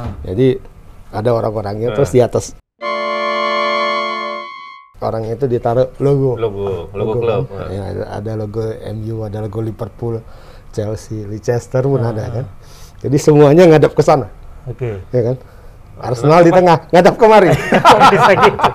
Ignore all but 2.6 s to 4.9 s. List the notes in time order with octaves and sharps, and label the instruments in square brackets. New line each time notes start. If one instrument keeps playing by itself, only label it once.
[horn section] A3 F4 D5 [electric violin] C6 C#6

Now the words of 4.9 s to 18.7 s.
orangnya itu ditaruh logo. logo, logo klub. kan? Ya, ada, ada logo MU, ada logo Liverpool, Chelsea, Leicester pun ada kan. Jadi semuanya ngadap ke sana, Oke. ya kan? Arsenal di tengah, ngadap kemari. Bisa gitu.